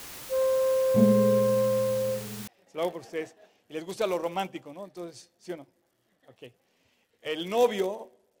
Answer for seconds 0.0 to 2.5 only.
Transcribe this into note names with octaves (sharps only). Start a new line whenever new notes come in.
C5
A#2 G#3 A3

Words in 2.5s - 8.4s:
Se lo hago por ustedes y les gusta lo romántico, ¿no? Entonces, ¿sí o no? Ok. El novio